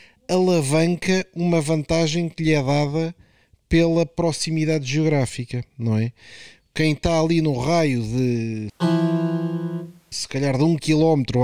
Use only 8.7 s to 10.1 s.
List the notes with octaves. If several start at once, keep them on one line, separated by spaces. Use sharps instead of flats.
E3 F3 E4